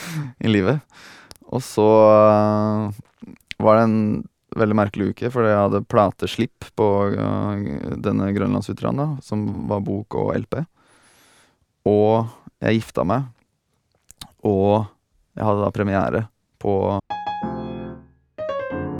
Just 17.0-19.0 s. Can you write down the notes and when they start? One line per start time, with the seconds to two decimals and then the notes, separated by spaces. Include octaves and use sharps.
17.10 G#5
17.27 G#5
17.41 D2 C3 F3
18.38 D#5
18.49 C#5
18.59 C5
18.70 F#1 F2 D3 F3 C5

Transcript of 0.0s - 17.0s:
i livet. Og så eh, var det en veldig merkelig uke, fordi jeg hadde plateslipp på øh, denne Grønlandsutran, da, som var bok og LP. Og jeg gifta meg, og jeg hadde da premiere på